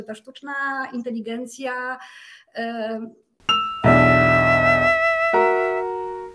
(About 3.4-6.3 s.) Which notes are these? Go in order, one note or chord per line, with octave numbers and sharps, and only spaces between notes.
E6 F7
B1 E2 D4 E5
F#4 A#4 A#5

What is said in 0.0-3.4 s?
ta sztuczna inteligencja. Yy,